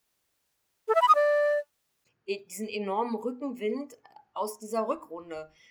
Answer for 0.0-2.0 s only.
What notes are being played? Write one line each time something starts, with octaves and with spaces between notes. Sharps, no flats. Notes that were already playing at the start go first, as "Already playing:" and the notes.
A4
E5
B5
D#6
D5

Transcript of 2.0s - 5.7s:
e, diesen enormen Rückenwind aus dieser Rückrunde.